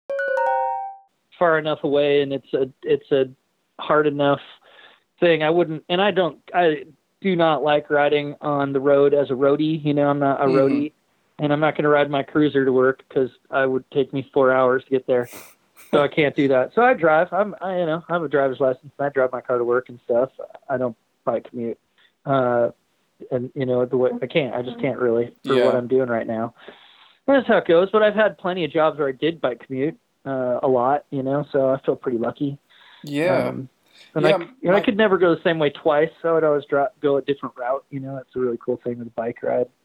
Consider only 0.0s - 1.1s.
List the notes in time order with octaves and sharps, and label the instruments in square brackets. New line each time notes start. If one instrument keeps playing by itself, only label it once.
[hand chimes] C#5
F#6
C5
A#5
G5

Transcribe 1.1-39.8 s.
far enough away, and it's a it's a hard enough thing. I wouldn't, and I don't. I do not like riding on the road as a roadie. You know, I'm not a Mhm. roadie, and I'm not going to ride my cruiser to work because I would take me four hours to get there. So I can't do that. So I drive. I'm, I, you know, I have a driver's license. And I drive my car to work and stuff. I don't bike commute. Uh, and you know, the way I can't. I just can't really for Yeah. what I'm doing right now. That's how it goes. But I've had plenty of jobs where I did bike commute uh, a lot. You know, so I feel pretty lucky. Yeah. Um, and Yeah, I, you know, I my- could never go the same way twice. So I would always dro- go a different route. You know, that's a really cool thing with a bike ride.